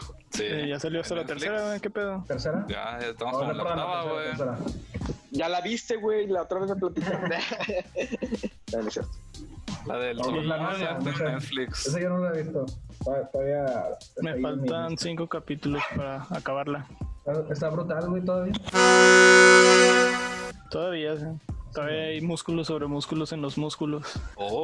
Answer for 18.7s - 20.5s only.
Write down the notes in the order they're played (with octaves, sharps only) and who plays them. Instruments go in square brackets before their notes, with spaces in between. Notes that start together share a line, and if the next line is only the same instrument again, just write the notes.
[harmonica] F#3 B3